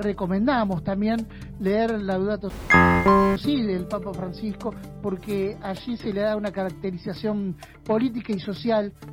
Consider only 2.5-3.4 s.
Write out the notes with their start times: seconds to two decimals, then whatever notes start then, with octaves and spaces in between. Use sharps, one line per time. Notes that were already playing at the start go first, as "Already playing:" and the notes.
2.70 F2 D#6 G#6 C7
3.06 G3 C6